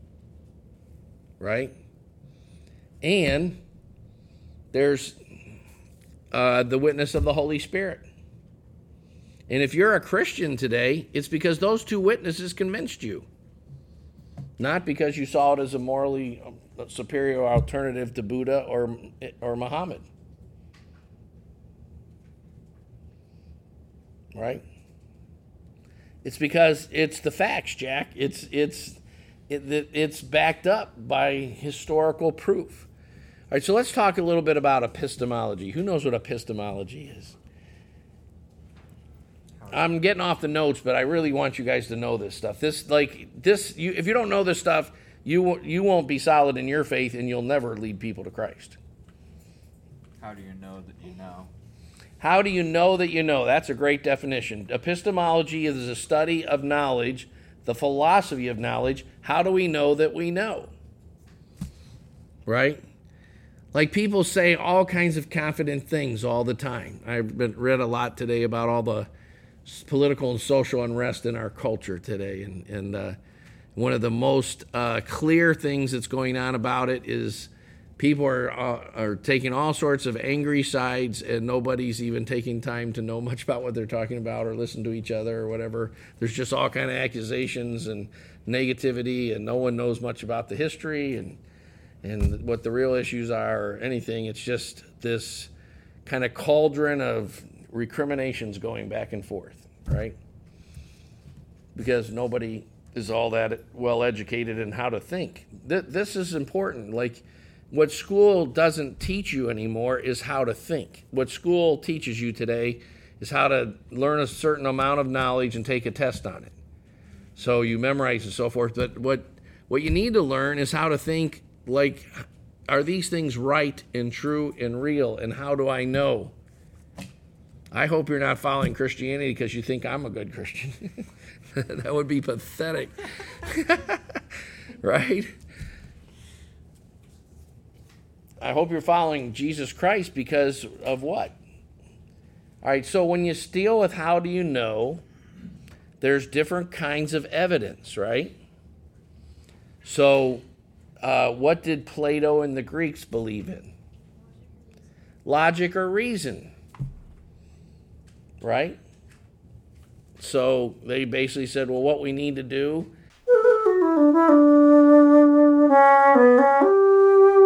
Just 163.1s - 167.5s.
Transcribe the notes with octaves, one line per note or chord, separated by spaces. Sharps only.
B4
A4
B4
A4
F#4
E4
D4
E4
D4
C#4
B3
C#4
G4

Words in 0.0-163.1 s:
Right? And there's uh, the witness of the Holy Spirit. And if you're a Christian today, it's because those two witnesses convinced you. Not because you saw it as a morally uh, superior alternative to Buddha or, or Muhammad. right? It's because it's the facts, Jack. It's it's it, it's backed up by historical proof. All right, so let's talk a little bit about epistemology. Who knows what epistemology is? I'm getting off the notes, but I really want you guys to know this stuff. This like this you if you don't know this stuff, you you won't be solid in your faith and you'll never lead people to Christ. How do you know that you know? How do you know that you know? That's a great definition. Epistemology is a study of knowledge, the philosophy of knowledge. How do we know that we know? Right? Like people say all kinds of confident things all the time. I've been, read a lot today about all the political and social unrest in our culture today. And, and uh, one of the most uh, clear things that's going on about it is people are, uh, are taking all sorts of angry sides, and nobody's even taking time to know much about what they're talking about or listen to each other or whatever. There's just all kind of accusations and negativity, and no one knows much about the history and and what the real issues are or anything. It's just this kind of cauldron of recriminations going back and forth, right? Because nobody is all that well educated in how to think. Th- this is important. Like, what school doesn't teach you anymore is how to think. What school teaches you today is how to learn a certain amount of knowledge and take a test on it. So you memorize and so forth. But what what you need to learn is how to think like are these things right and true and real and how do I know? I hope you're not following Christianity because you think I'm a good Christian. that would be pathetic. right? I hope you're following Jesus Christ because of what? All right, so when you steal with how do you know, there's different kinds of evidence, right? So, uh, what did Plato and the Greeks believe in? Logic or reason, right? So they basically said, well, what we need to do.